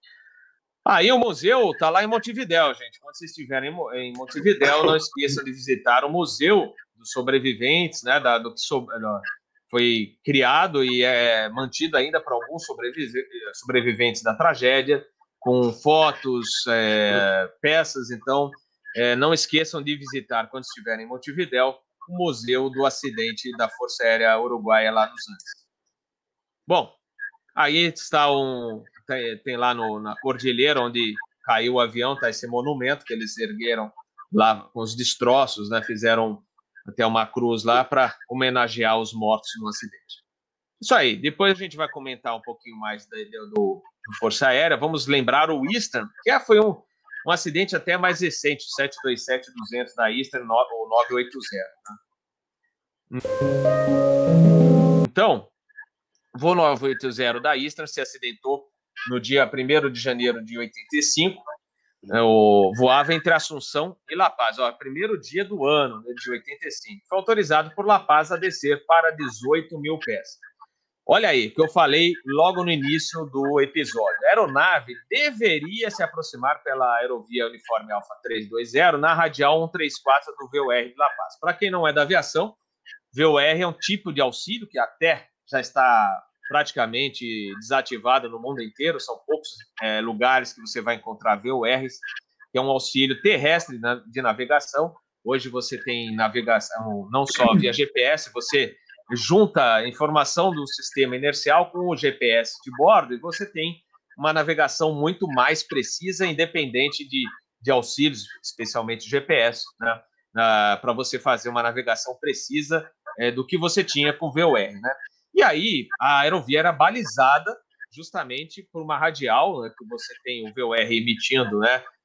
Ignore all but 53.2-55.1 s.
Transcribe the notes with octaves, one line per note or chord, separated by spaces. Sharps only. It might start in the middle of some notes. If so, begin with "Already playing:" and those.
C5
C#3
D#5
C#4
E3
G#3
C4
G#3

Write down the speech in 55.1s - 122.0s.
Então, voo 980 da Eastern se acidentou no dia 1 de janeiro de 85, né, o, voava entre Assunção e La Paz, ó, primeiro dia do ano né, de 85. Foi autorizado por La Paz a descer para 18 mil pés. Olha aí, que eu falei logo no início do episódio. A aeronave deveria se aproximar pela aerovia uniforme Alfa 320 na radial 134 do VOR de La Paz. Para quem não é da aviação, VOR é um tipo de auxílio que até já está praticamente desativada no mundo inteiro, são poucos é, lugares que você vai encontrar VORs, que é um auxílio terrestre de navegação. Hoje você tem navegação não só via GPS, você junta a informação do sistema inercial com o GPS de bordo e você tem uma navegação muito mais precisa, independente de, de auxílios, especialmente GPS, né? para você fazer uma navegação precisa é, do que você tinha com VOR. Né? E aí, a aerovia era balizada justamente por uma radial, né, que você tem o VOR emitindo, né,